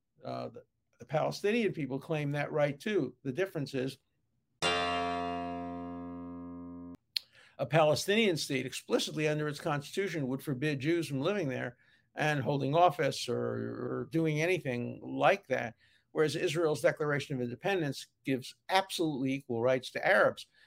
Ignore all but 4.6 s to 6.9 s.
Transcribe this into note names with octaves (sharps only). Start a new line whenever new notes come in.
F2 F5 G5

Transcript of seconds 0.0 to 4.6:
Uh, the, the Palestinian people claim that right too. The difference is